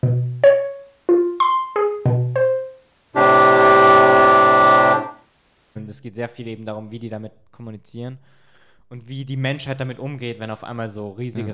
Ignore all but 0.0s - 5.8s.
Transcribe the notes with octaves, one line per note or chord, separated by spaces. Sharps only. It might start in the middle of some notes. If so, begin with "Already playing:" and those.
B2
C#5
F4
C6
G#4
B2
C5
A2 C3 D4 G4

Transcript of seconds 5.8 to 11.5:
Und es geht sehr viel eben darum, wie die damit kommunizieren. Und wie die Menschheit damit umgeht, wenn auf einmal so riesige Ja.